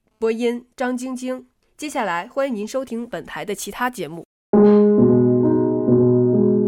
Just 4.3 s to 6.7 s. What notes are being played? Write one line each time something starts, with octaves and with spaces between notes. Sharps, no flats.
G#3
B2
D#4
B2
G#3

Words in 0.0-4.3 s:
播音张晶晶。接下来欢迎您收听本台的其他节目。